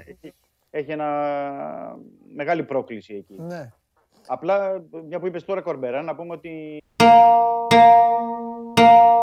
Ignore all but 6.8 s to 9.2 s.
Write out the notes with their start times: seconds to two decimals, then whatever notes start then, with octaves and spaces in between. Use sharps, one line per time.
7.00 A#3
7.71 A#3
8.77 A#3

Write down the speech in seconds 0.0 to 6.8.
Έχει, έχει ένα μεγάλη πρόκληση εκεί. Ναι. Απλά, μια που είπες τώρα Κορμπερά, να πούμε ότι